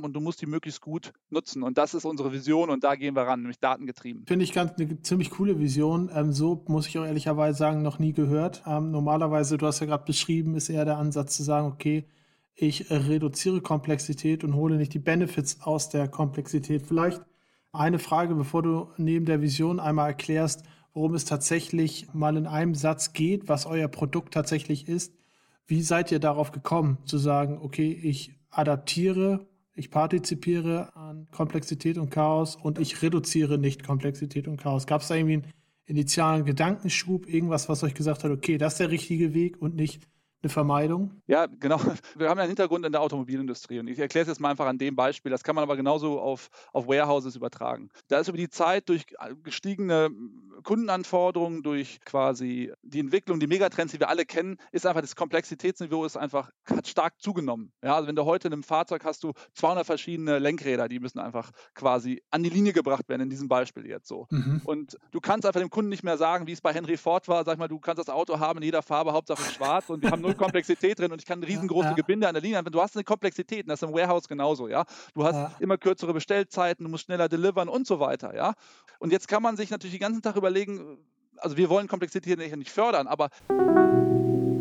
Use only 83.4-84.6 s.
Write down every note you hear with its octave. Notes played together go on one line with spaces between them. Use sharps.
C4 G4
F#4
G3 E4
F#4
B2
B2
C4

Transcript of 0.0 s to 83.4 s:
und du musst die möglichst gut nutzen. Und das ist unsere Vision und da gehen wir ran, nämlich datengetrieben. Finde ich ganz eine ziemlich coole Vision. Ähm, so muss ich auch ehrlicherweise sagen, noch nie gehört. Ähm, normalerweise, du hast ja gerade beschrieben, ist eher der Ansatz, Ansatz zu sagen, okay, ich reduziere Komplexität und hole nicht die Benefits aus der Komplexität. Vielleicht eine Frage, bevor du neben der Vision einmal erklärst, worum es tatsächlich mal in einem Satz geht, was euer Produkt tatsächlich ist. Wie seid ihr darauf gekommen, zu sagen, okay, ich adaptiere, ich partizipiere an Komplexität und Chaos und ich reduziere nicht Komplexität und Chaos? Gab es da irgendwie einen initialen Gedankenschub, irgendwas, was euch gesagt hat, okay, das ist der richtige Weg und nicht eine Vermeidung? Ja, genau. Wir haben ja einen Hintergrund in der Automobilindustrie und ich erkläre es jetzt mal einfach an dem Beispiel. Das kann man aber genauso auf, auf Warehouses übertragen. Da ist über die Zeit durch gestiegene Kundenanforderungen, durch quasi die Entwicklung, die Megatrends, die wir alle kennen, ist einfach das Komplexitätsniveau ist einfach hat stark zugenommen. Ja, also wenn du heute in einem Fahrzeug hast du 200 verschiedene Lenkräder, die müssen einfach quasi an die Linie gebracht werden in diesem Beispiel jetzt so. Mhm. Und du kannst einfach dem Kunden nicht mehr sagen, wie es bei Henry Ford war, sag mal, du kannst das Auto haben in jeder Farbe, Hauptsache schwarz und wir haben 0 hohe Komplexität drin und ich kann riesengroße ja, ja. Gebinde an der Linie haben. Du hast eine Komplexität und das ist im Warehouse genauso, ja. Du hast ja. immer kürzere Bestellzeiten, du musst schneller delivern und so weiter, ja. Und jetzt kann man sich natürlich den ganzen Tag überlegen, also wir wollen Komplexität nicht fördern, aber